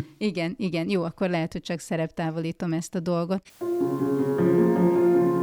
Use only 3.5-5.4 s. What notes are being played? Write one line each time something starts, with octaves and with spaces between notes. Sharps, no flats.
F4
C#3
C#3
C#3
F3
A#3
F3
F4
C#3